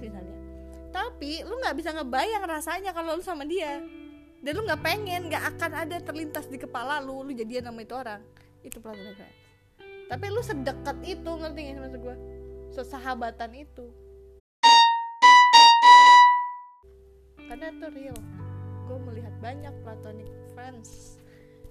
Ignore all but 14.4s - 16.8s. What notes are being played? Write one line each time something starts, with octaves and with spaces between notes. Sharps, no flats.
A#5
B5
A#5
B5